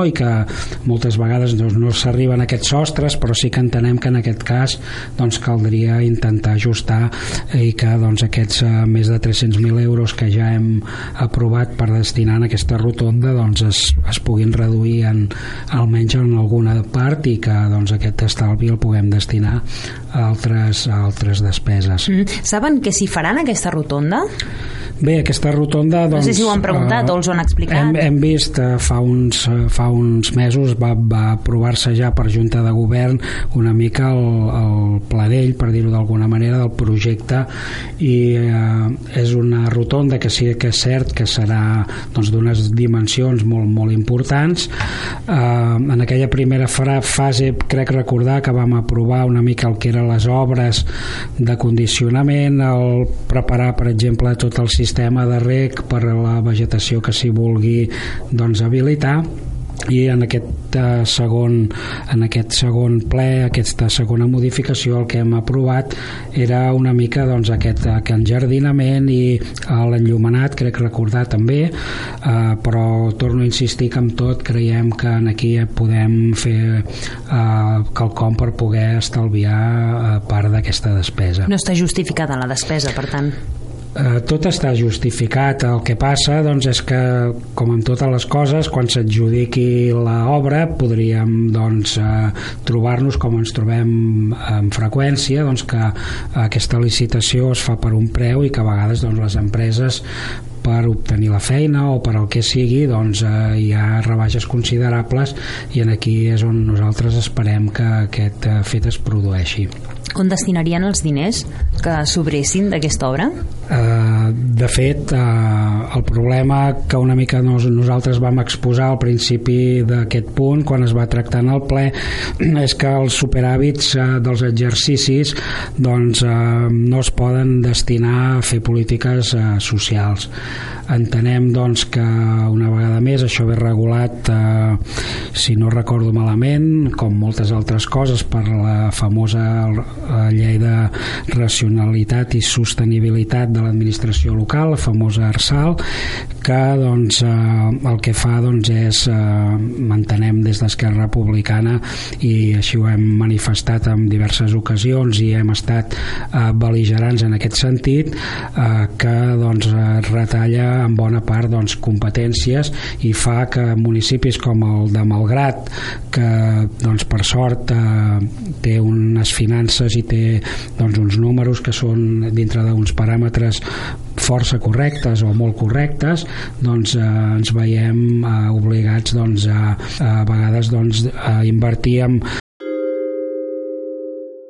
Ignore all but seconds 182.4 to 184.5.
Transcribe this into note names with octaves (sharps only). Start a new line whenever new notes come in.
D#4 F4 G4 G#4 C5